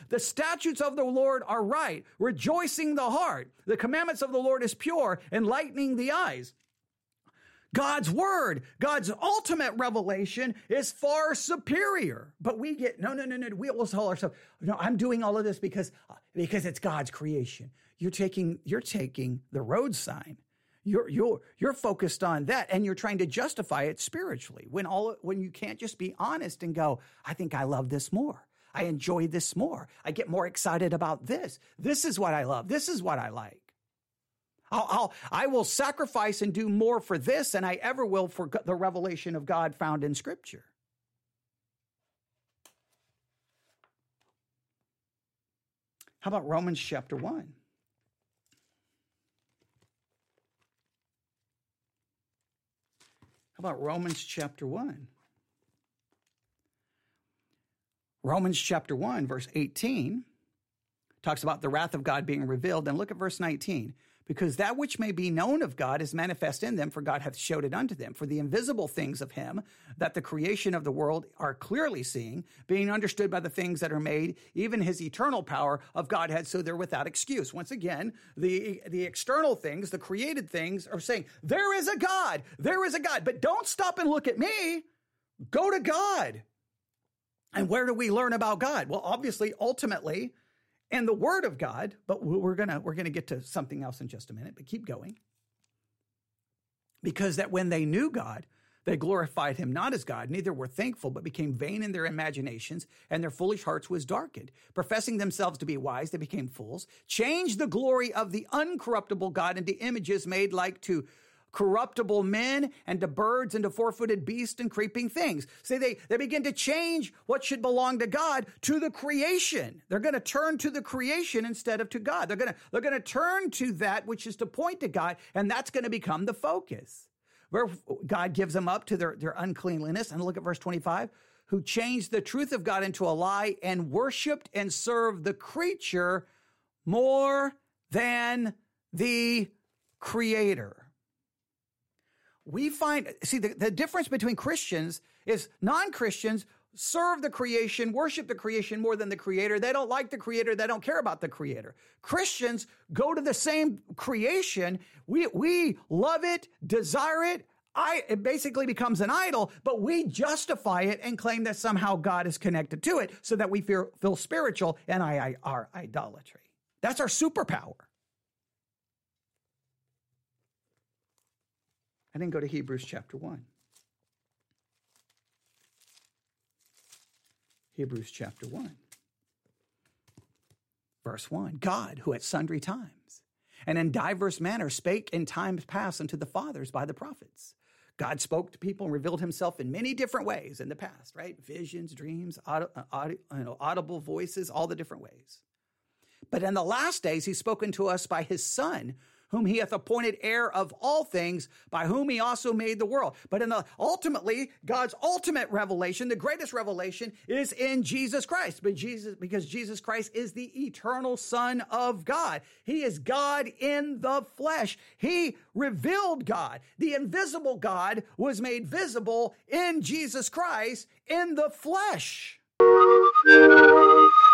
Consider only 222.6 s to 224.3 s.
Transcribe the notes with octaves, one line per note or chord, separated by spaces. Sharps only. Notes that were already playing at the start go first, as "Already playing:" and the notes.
Already playing: F#4 A#4
D#6
D6
D6
D#6
D#4 G4 A#4 G6
F#6
D#6